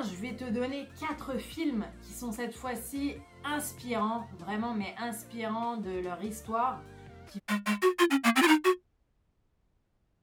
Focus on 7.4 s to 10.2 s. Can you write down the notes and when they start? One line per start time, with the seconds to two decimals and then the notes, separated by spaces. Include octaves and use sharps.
7.49 G#3
7.66 G#3
7.82 F#4
7.99 F4
8.11 C#4
8.24 A#3
8.36 C4
8.42 F4
8.48 D#4
8.64 F#4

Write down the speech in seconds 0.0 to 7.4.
je vais te donner quatre films qui sont cette fois-ci inspirants, vraiment mais inspirants de leur histoire, qui